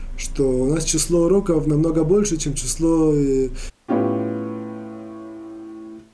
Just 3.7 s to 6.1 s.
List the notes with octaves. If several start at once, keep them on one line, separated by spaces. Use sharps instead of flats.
A2 B3 C#4 F4 G4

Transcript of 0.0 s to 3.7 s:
что у нас число уроков намного больше, чем число э,